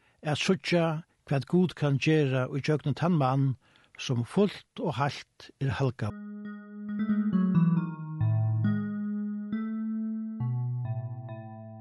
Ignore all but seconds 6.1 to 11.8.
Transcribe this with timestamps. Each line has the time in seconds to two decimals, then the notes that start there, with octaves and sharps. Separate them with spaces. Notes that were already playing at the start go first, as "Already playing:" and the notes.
Already playing: G#3
6.45 G#3
6.89 G#3
6.99 A3
7.09 G#3
7.33 F#3
7.55 E3
7.77 D#3
8.21 A2
8.64 G#3
9.52 A3
10.40 B2
10.85 A2
11.29 A2